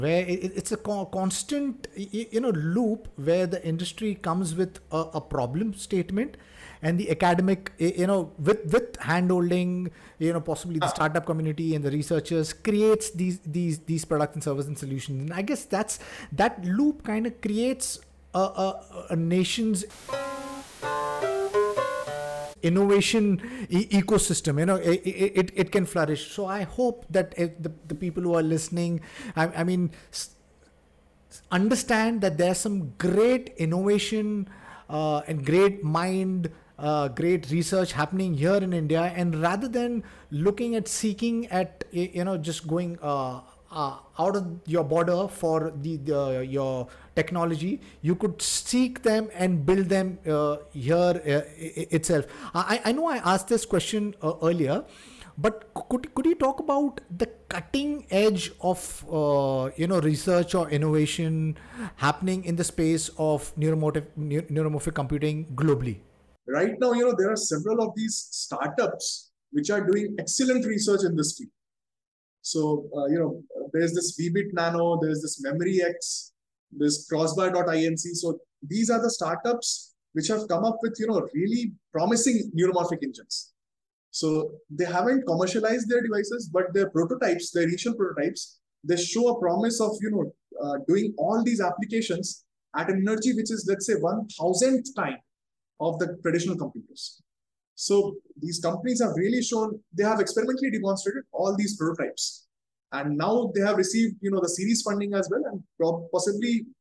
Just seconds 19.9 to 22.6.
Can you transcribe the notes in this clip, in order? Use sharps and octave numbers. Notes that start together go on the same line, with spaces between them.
C4 C#4
D3 D4 C5
G4 E5 F5
G#3
D4 C5 C#5
D3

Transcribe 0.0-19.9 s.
where it, it's a constant you know loop where the industry comes with a, a, problem statement and the academic you know with with handholding you know possibly the ah. startup community and the researchers creates these these these products and services and solutions and i guess that's that loop kind of creates a, a, a, nation's